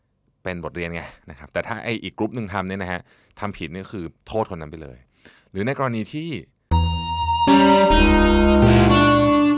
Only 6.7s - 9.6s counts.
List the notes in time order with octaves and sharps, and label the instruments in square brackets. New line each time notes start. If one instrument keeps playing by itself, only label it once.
[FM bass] E2 [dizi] A#5
[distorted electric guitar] G3 [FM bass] C#4
[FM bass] D#1 [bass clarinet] C#2 [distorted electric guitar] D#4
[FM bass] A#2 [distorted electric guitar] E4 G4
[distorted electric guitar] D4 [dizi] C#6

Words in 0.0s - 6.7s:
เป็นบทเรียนไงนะครับแต่ถ้าไอ้อีกกลุ่มหนึ่งทำเนี่ยนะฮะทำผิดนี่คือโทษคนนั้นไปเลยหรือในกรณีที่